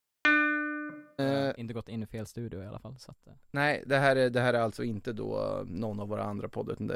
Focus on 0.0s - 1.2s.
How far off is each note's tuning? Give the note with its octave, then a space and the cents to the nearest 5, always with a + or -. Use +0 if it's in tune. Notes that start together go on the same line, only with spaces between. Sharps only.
D4 +30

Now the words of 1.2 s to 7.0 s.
Eh, inte gått in i fel studio i alla fall, så att, eh, Nej, det här, är, det här är alltså inte då någon av våra andra poddar, utan det